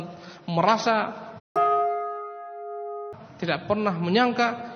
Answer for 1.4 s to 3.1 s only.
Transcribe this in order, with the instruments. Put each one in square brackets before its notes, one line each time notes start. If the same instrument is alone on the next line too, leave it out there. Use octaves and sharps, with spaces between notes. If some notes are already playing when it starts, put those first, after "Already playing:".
[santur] G#4 F5